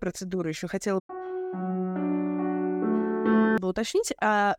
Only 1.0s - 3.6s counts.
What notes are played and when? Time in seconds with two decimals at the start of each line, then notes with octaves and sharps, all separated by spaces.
1.09 F#4
1.53 F#3
1.96 D4
2.39 F#4
2.82 A3
3.26 A3